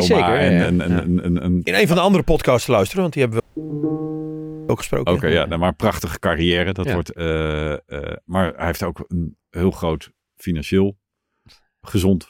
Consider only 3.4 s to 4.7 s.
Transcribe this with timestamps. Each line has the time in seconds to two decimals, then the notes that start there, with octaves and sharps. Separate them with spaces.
3.56 D#3
3.70 D3
3.83 D#3